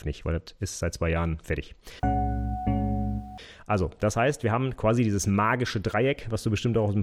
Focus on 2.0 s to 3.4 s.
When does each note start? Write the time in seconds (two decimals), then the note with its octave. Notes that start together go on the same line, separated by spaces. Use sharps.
2.03 B1 A2 G#3 C#4 F#5
2.67 B1 A2 G#3 C#4